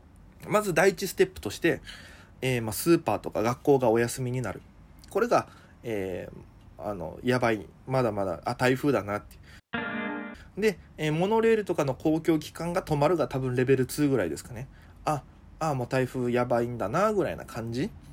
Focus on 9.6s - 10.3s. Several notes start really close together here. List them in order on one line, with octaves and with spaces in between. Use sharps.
A#3 D4 G#3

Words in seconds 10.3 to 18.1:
で、えー、モノレールとかの公共機関が止まるが多分レベル2ぐらいですかね。あ、ああ、もう台風やばいんだな、ぐらいな感じ？